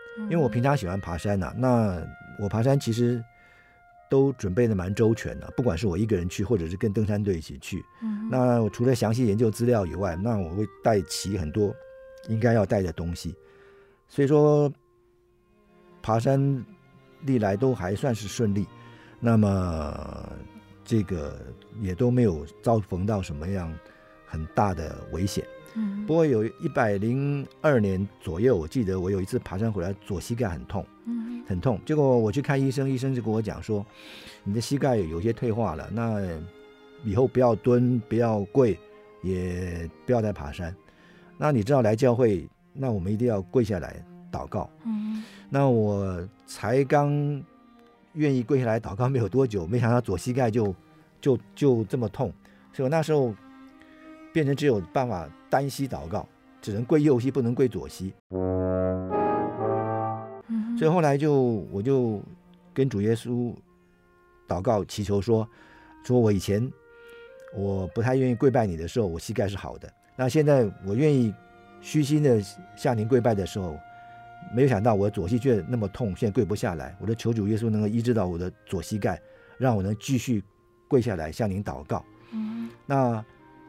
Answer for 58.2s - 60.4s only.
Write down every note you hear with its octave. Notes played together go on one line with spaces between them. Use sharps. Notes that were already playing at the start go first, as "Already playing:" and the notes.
F#2
G#1 E2 A#2 G3 D#4 G#4
A2 G4